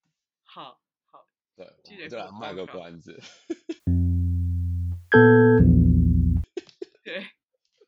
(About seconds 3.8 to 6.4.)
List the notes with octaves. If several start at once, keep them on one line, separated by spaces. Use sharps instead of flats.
F2
A#2 B3 A4 G6 G#6
A#1 E2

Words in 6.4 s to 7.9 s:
对，